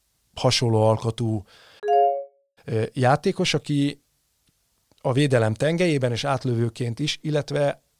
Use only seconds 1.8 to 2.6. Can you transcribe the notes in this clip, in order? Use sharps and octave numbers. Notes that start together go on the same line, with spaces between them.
G#4
F5
C#5